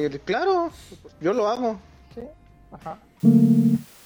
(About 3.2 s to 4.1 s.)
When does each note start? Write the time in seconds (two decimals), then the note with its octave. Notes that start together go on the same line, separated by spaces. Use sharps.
3.23 D3 F#3 A3 A#3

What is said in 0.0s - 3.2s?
él, claro, yo lo hago. Ajá.